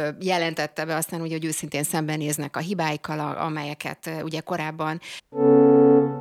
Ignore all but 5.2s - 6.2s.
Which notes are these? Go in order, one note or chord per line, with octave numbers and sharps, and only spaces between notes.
C#3 B3 C#4 A4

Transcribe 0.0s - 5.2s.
jelentette be aztán, ugye, hogy őszintén szembenéznek a hibáikkal, amelyeket ugye korábban